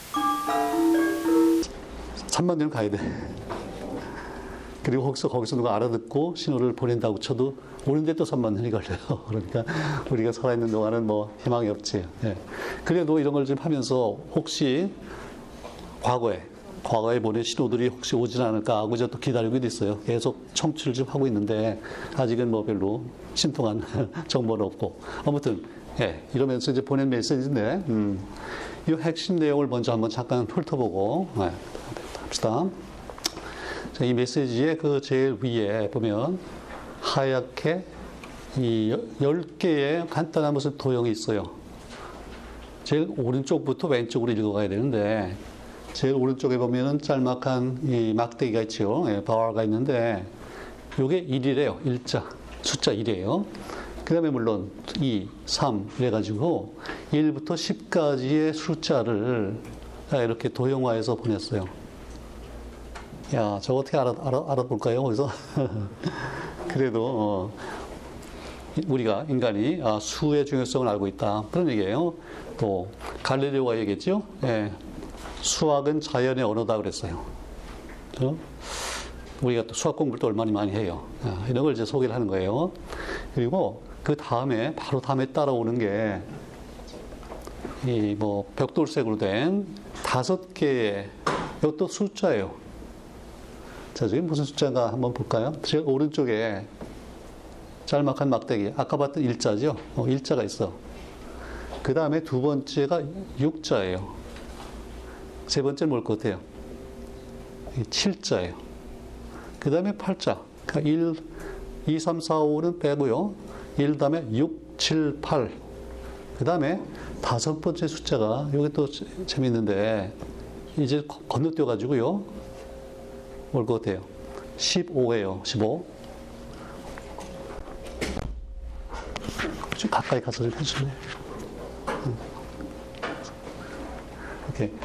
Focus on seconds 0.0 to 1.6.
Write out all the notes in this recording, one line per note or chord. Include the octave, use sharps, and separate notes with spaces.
D4 D6
D4 A4 F5 B5 E6
E4
G4 D5
E4 A#4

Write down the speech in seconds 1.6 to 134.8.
3만 년 가야 돼. 그리고 거기서, 거기서 누가 알아듣고 신호를 보낸다고 쳐도 오는데 또 3만 년이 걸려요. 그러니까 우리가 살아있는 동안은 뭐 희망이 없지. 예. 그래도 이런 걸 좀 하면서 혹시 과거에, 과거에 보낸 신호들이 혹시 오진 않을까 하고 이제 또 기다리고 있어요. 계속 청취를 좀 하고 있는데 아직은 뭐 별로 신통한 정보는 없고. 아무튼, 예. 이러면서 이제 보낸 메시지인데, 음. 이 핵심 내용을 먼저 한번 잠깐 훑어보고, 예. 합시다. 이 메시지의 그 제일 위에 보면 하얗게 이 10개의 간단한 무슨 도형이 있어요. 제일 오른쪽부터 왼쪽으로 읽어가야 되는데, 제일 오른쪽에 보면은 짤막한 이 막대기가 있죠. 예, 바와가 있는데, 요게 1이래요. 일자. 숫자 1이에요. 그 다음에 물론 2, 3 이래가지고 1부터 10까지의 숫자를 이렇게 도형화해서 보냈어요. 야, 저 어떻게 알아, 알아, 알아볼까요? 그래서. 그래도, 어, 우리가, 인간이 아, 수의 중요성을 알고 있다. 그런 얘기예요. 또, 갈릴레오가 얘기했죠? 예. 수학은 자연의 언어다 그랬어요. 그 우리가 또 수학 공부를 또 얼마나 많이 해요. 아, 이런 걸 이제 소개를 하는 거예요. 그리고 그 다음에, 바로 다음에 따라오는 게, 이 뭐, 벽돌색으로 된 다섯 개의, 이것도 숫자예요. 자, 저게 무슨 숫자가 한번 볼까요? 제 오른쪽에 짤막한 막대기. 아까 봤던 일자죠? 어, 일자가 있어. 그 다음에 두 번째가 육자예요. 세 번째는 뭘 것 같아요? 7자예요. 그 다음에 8자. 그러니까 1, 2, 3, 4, 5는 빼고요. 1 다음에 6, 7, 8. 그 다음에 다섯 번째 숫자가, 여기 또 재밌는데, 이제 건너뛰어 가지고요. 뭘것 같아요? 15예요. 15. 좀 가까이 가서 좀 해줄래요? 이렇게.